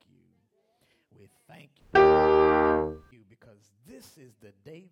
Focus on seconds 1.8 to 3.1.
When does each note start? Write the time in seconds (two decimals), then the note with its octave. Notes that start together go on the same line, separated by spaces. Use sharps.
1.95 D#2 G4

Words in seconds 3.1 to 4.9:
you because this is the day